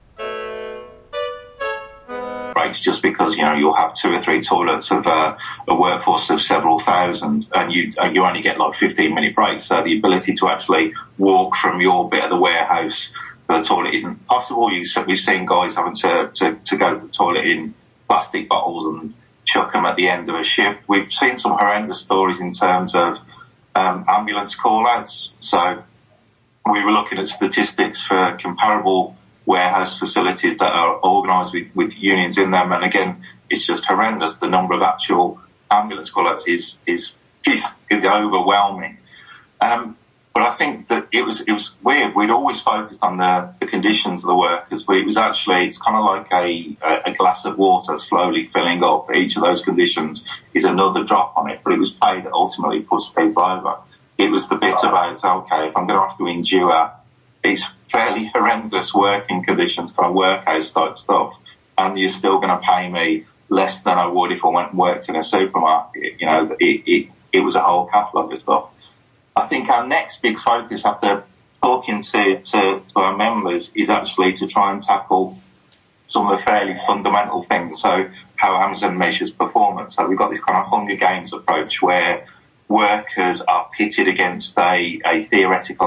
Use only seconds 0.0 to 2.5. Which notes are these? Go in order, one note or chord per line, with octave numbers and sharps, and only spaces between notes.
B2 A3 C#5 E5
B4 D5
A4 C#5
G#2 G#3 B3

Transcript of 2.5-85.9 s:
breaks just because you know you'll have two or three toilets of uh, a workforce of several thousand, and you and you only get like fifteen minute breaks. So the ability to actually walk from your bit of the warehouse to the toilet isn't possible. You, we've seen guys having to, to, to go to the toilet in plastic bottles and chuck them at the end of a shift. We've seen some horrendous stories in terms of um, ambulance call-outs. So we were looking at statistics for comparable warehouse facilities that are organised with, with unions in them, and again, it's just horrendous. The number of actual ambulance call-outs is is is, is overwhelming. Um, but I think that it was it was weird. We'd always focused on the, the conditions of the workers, but it was actually it's kind of like a, a glass of water slowly filling up. Each of those conditions is another drop on it, but it was paid that ultimately pushed people over. It was the bit about okay, if I'm going to have to endure these fairly horrendous working conditions, kind of workhouse type stuff, and you're still going to pay me less than I would if I went and worked in a supermarket. You know, it it, it was a whole catalogue of stuff. I think our next big focus after talking to, to, to, our members is actually to try and tackle some of the fairly fundamental things. So how Amazon measures performance. So we've got this kind of Hunger Games approach where workers are pitted against a, a theoretical